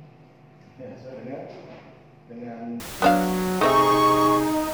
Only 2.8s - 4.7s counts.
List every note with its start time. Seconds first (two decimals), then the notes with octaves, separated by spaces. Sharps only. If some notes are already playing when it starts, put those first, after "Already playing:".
3.02 F#3 B3 D4 F5
3.61 C3 A3 C4 D#4 G#4 E5 C#6